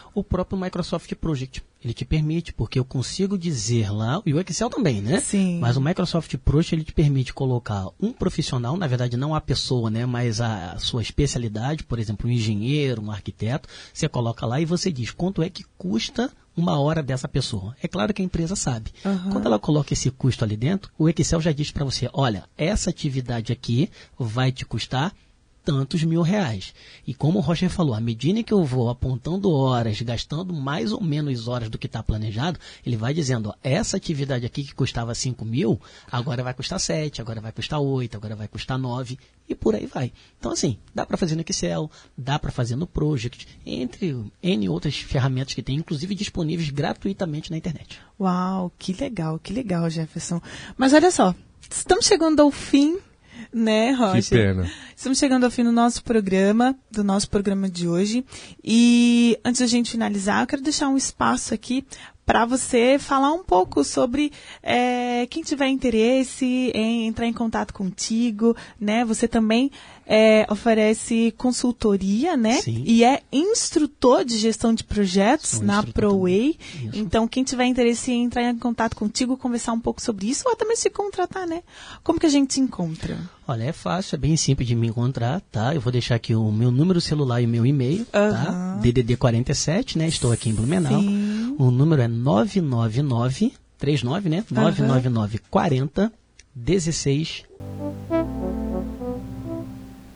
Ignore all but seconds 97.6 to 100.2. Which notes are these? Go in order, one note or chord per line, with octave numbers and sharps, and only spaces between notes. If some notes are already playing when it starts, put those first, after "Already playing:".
Already playing: G2 D3 G3 B3
D4
B1 B2 A3 C4 E4
F#3
F#3
B1 A2 G3 B3 C4
E4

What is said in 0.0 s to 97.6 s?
O próprio Microsoft Project. Ele te permite, porque eu consigo dizer lá, e o Excel também, né? Sim. Mas o Microsoft Project ele te permite colocar um profissional, na verdade não a pessoa, né, mas a, a sua especialidade, por exemplo, um engenheiro, um arquiteto, você coloca lá e você diz quanto é que custa uma hora dessa pessoa. É claro que a empresa sabe. Aham. Quando ela coloca esse custo ali dentro, o Excel já diz para você, olha, essa atividade aqui vai te custar tantos mil reais. E como o Roger falou, à medida que eu vou apontando horas, gastando mais ou menos horas do que está planejado, ele vai dizendo, ó, essa atividade aqui que custava 5 mil, agora vai custar 7, agora vai custar 8, agora vai custar 9, e por aí vai. Então assim, dá para fazer no Excel, dá para fazer no Project, entre N outras ferramentas que tem, inclusive disponíveis gratuitamente na internet. Uau, que legal, que legal, Jefferson. Mas olha só, estamos chegando ao fim, né, Roger? Que pena. Estamos chegando ao fim do nosso programa, do nosso programa de hoje. E antes da gente finalizar, eu quero deixar um espaço aqui para você falar um pouco sobre é, quem tiver interesse em entrar em contato contigo, né? Você também é, oferece consultoria, né? Sim. E é instrutor de gestão de projetos Sou na ProWay. Então, quem tiver interesse em entrar em contato contigo, conversar um pouco sobre isso, ou até mesmo se contratar, né? Como que a gente se encontra? Olha, é fácil, é bem simples de me encontrar, tá? Eu vou deixar aqui o meu número celular e o meu e-mail, tá? Aham. DDD 47, né? Estou aqui em Blumenau. Sim. O número é 999 39, né? 999 40 16